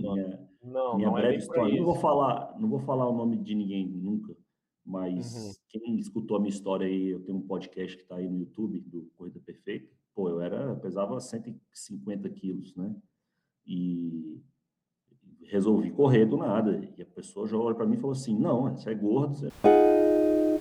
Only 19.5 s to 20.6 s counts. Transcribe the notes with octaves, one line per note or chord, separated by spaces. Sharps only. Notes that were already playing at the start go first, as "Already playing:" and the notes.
D#4 F4 G#4 F#5